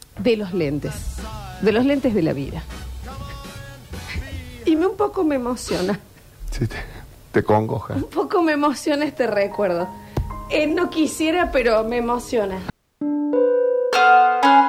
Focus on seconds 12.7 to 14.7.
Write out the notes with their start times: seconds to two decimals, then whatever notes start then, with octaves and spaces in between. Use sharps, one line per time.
13.01 D4
13.33 B4 C5
13.93 B3 A4 C5 F#5 F6
14.43 C#4 B5 C6 F#6